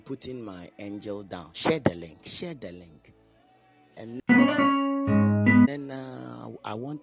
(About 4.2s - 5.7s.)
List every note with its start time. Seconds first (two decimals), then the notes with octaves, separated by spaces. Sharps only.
4.29 B3 B4
4.38 C#4 C#5
4.48 D4 D5
4.58 C#4 C#5
5.07 G#2 G#3
5.46 B3 B4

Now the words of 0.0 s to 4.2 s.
putting my angel down. Share the link. Share the link. And